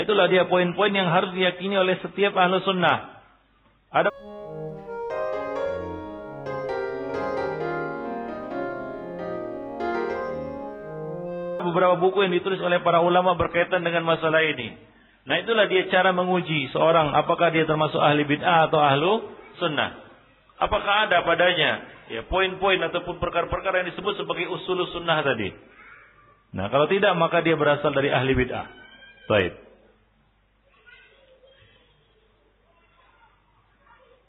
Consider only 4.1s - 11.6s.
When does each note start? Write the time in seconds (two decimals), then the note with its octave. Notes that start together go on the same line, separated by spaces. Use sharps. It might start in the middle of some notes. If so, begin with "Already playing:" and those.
Already playing: C#5
4.20 G#3
4.42 D#3
4.64 G3
4.87 A#4
5.10 G4 C5 D#5
5.32 C#4 G#4 C5
5.55 F2 A#4 C#5
5.78 D#4
6.01 G#3
6.24 C#3
6.46 C3 G#4 C5
6.69 C3 G4 A#4
6.92 C#4
7.09 A#4
7.14 G3 G#4 C5
7.37 D#3 G4 A#4
7.60 C#4 F4 G#4
7.83 A#3
8.05 G3 C4
8.28 C3 C4 D#4
8.50 C3 C#4 F4
8.74 G#3
8.97 F3
9.19 A#2 D#4 G4
9.42 C#4
9.64 A#3
9.80 F4 G#4
9.88 G3
9.94 G4 A#4
10.09 D#2 G#4 C5
10.33 C#4
10.55 G#3
10.78 D#3
11.00 F3
11.23 C5